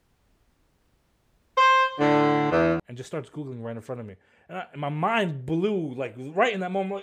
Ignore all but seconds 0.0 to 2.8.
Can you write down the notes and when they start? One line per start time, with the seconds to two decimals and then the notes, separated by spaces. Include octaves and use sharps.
1.58 C5
1.99 A2 D3
2.51 E2